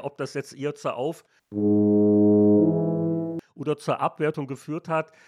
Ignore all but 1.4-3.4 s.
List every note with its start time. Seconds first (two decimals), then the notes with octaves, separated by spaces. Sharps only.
1.54 G#2
2.59 E3